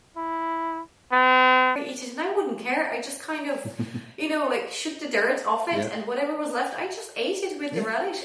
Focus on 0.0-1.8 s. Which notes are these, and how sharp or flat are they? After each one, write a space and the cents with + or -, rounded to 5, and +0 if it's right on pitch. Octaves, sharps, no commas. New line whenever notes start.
E4 -5
C4 -40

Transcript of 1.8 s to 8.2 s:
you eat it and I wouldn't care I just kind of you know like shook the dirt off it yeah. and whatever was left I just ate it with the relish,